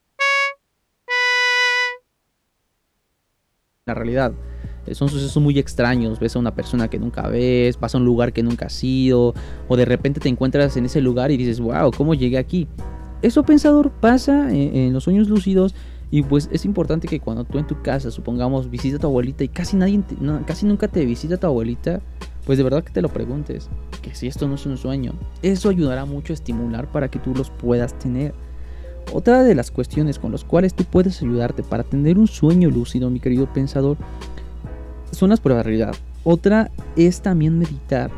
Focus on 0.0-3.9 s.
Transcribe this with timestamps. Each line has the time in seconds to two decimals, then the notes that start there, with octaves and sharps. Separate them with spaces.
0.20 C#5
1.10 B4